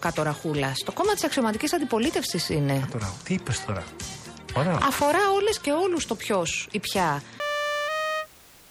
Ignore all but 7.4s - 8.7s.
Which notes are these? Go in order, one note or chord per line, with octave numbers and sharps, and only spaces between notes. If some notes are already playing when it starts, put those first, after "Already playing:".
Already playing: D5
D#5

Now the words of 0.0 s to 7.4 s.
κάτω ραχούλα. Το κόμμα της αξιωματικής αντιπολίτευσης είναι. Τώρα, τι είπες τώρα; Ωραία. Αφορά όλες και όλους το ποιος ή ποια